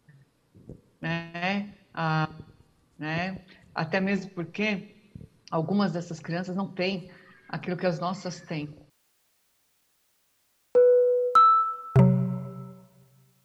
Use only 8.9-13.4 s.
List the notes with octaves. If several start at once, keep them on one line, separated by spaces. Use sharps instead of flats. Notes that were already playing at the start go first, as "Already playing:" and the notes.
B4
E6
C3 F#3